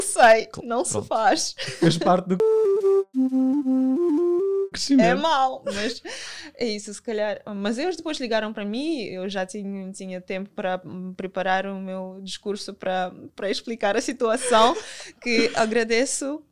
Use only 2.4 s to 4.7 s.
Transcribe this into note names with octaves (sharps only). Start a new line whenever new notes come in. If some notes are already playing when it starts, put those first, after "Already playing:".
Already playing: A4
G4
A4
G4
C4
C4
D4
C4
F4
D4
F4
G4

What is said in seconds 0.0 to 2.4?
sei, não Pronto. se faz. Faz parte do